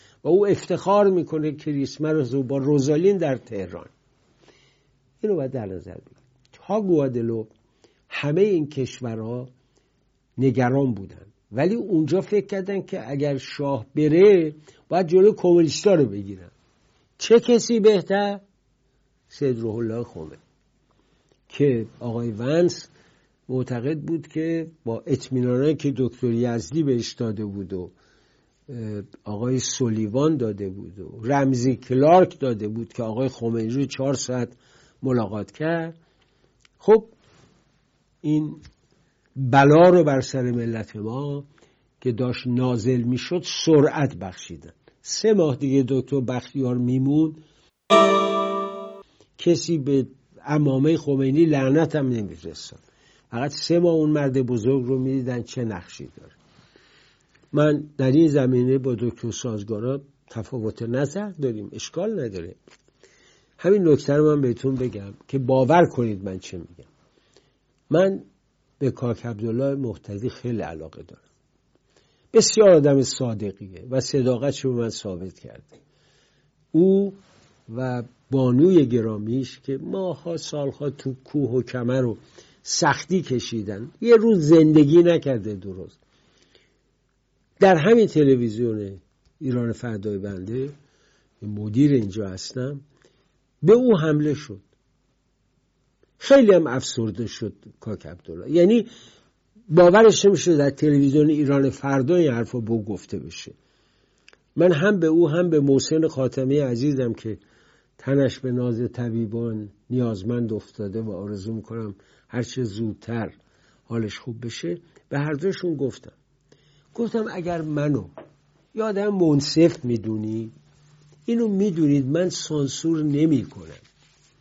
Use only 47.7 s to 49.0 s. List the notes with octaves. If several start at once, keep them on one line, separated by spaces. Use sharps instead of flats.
G3 A3 E4 D5 A#5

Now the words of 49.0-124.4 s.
کسی به امامه خمینی لعنت هم نمی‌رسد فقط سه ماه اون مرد بزرگ رو می‌دیدن چه نقشی داره. من در این زمینه با دکتر سازگارا تفاوت نظر داریم اشکال نداره. همین نکته رو من بهتون بگم که باور کنید من چه میگم. من به کاک عبدالله محتدی خیلی علاقه دارم. بسیار آدم صادقیه و صداقتش رو من ثابت کرده او و بانوی گرامیش که ماها سالها تو کوه و کمر رو سختی کشیدن یه روز زندگی نکرده درست. در همین تلویزیون ایران فردای بنده مدیر اینجا هستم. به او حمله شد. خیلی هم افسرده شد کاک عبدالله. یعنی باورش نمیشه در تلویزیون ایران فردا این حرفا بو گفته بشه. من هم به او هم به محسن خاتمی عزیزم که تنش به ناز طبیبان نیازمند افتاده و آرزو می‌کنم هرچه زودتر حالش خوب بشه. به هر دوشون گفتم. گفتم اگر منو یادم منصف می‌دونی اینو می‌دونید من سانسور نمی کنم